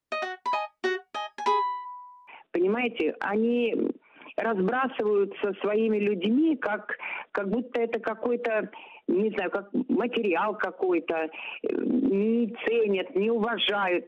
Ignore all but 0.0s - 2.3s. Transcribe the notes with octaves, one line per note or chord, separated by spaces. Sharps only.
D#5
F#4 F#5
B5
D#5 G#5
F#4 F#5
D#5 G#5
G#5
G#4 B5